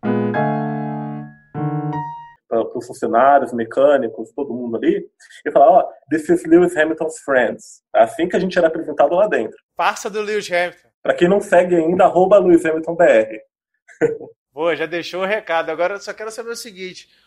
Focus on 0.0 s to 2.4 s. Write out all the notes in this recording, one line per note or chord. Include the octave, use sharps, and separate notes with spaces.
A#2 G#3 B3
D3 A3 D#5 F5 G#5 G#6
D3 D#3
A#5